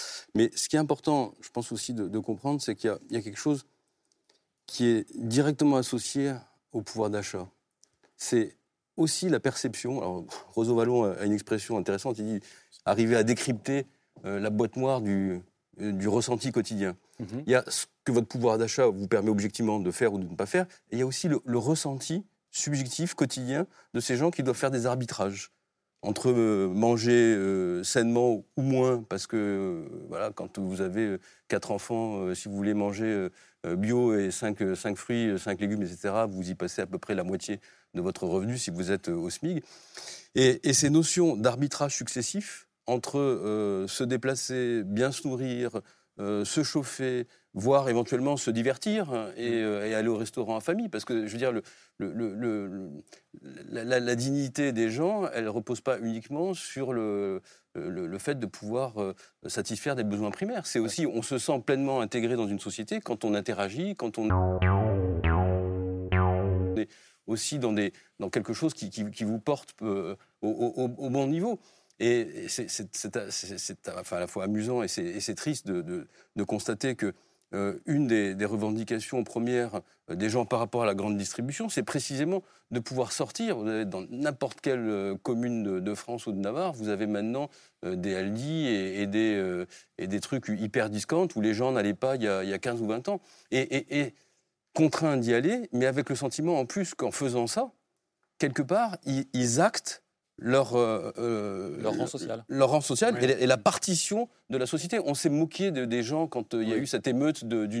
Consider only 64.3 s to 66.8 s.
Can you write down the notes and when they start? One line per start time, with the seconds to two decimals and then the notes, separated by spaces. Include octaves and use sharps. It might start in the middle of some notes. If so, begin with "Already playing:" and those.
Already playing: F#2
64.62 F#2
64.71 G2
64.81 A2
64.90 G2
64.99 F#2
65.12 E2
65.24 E2
65.37 F#2
66.12 F#2
66.41 G2
66.50 F#2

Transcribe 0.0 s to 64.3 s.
Mais ce qui est important, je pense aussi de, comprendre, c'est qu'il y, a quelque chose qui est directement associé au pouvoir d'achat. C'est aussi la perception. Alors, Roseau Vallon a une expression intéressante, il dit arriver à décrypter euh, la boîte noire du, euh, du ressenti quotidien. Mhm. Il y a ce que votre pouvoir d'achat vous permet objectivement de faire ou de ne pas faire, et il y a aussi le ressenti subjectif, quotidien, de ces gens qui doivent faire des arbitrages entre euh, manger euh, sainement ou moins, parce que euh, voilà, quand vous avez quatre enfants, si vous voulez manger bio et cinq, cinq, fruits, cinq légumes, etc., vous y passez à peu près la moitié de votre revenu si vous êtes au SMIG. Et, et ces notions d'arbitrage successif entre se déplacer, bien se nourrir, se chauffer, voire éventuellement se divertir hein, euh, et, aller au restaurant en famille. Parce que, je veux dire, le, le, la, dignité des gens, elle ne repose pas uniquement sur le, fait de pouvoir euh, satisfaire des besoins primaires. C'est aussi, on se sent pleinement intégré dans une société quand on interagit, quand on